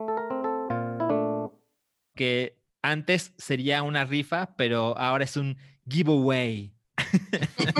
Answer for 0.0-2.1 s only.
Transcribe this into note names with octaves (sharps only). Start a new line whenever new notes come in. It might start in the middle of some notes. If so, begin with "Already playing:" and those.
Already playing: A3
A4
A#4
C4
A4
A#2 F4
E4
A3 D4